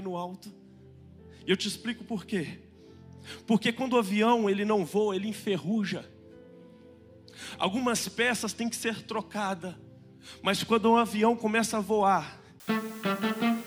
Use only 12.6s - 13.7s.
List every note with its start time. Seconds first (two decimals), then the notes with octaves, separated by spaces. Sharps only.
12.69 A3
13.05 G3
13.23 A3
13.42 A#3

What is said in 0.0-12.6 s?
no alto? E eu te explico por quê. Porque quando o avião ele não voa, ele enferruja. Algumas peças têm que ser trocadas. Mas quando um avião começa a voar,